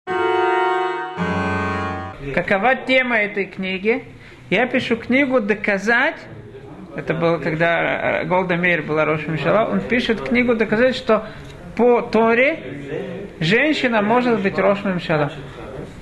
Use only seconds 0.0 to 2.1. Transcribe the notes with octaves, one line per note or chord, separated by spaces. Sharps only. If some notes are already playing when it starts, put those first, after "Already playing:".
D#3 F4 F#4 A4
F#2 A2 F3 G#3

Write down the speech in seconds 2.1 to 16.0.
Какова тема этой книги? Я пишу книгу доказать, это было, когда Голда Мейер была Роша Мишала, он пишет книгу доказать, что по Торе женщина может быть Роша Мишала.